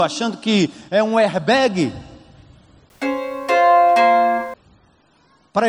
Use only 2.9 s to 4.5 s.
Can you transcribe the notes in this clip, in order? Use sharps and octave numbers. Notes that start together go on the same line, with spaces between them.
C#4 C5
F4 C5
A#3 C5